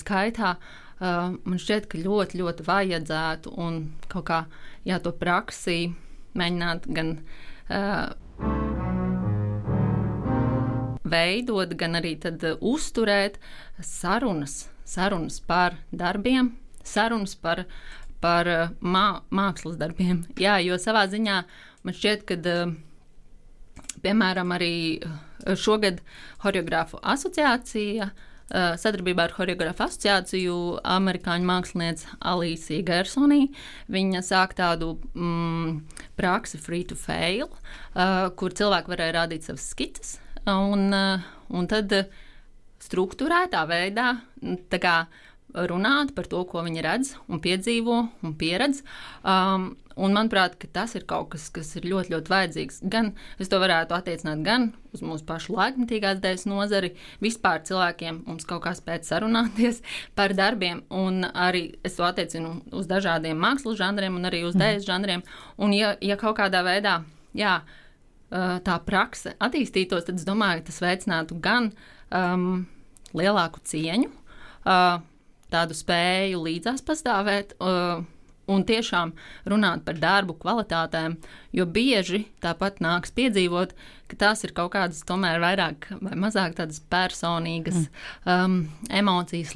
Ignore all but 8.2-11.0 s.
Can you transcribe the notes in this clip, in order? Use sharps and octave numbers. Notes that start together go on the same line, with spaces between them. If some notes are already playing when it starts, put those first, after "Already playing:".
C2 D3 A3
B2 F#3
G#2
C#2 A2 D3 F#3 G#3
A#1 D#2 C3 D#3 C4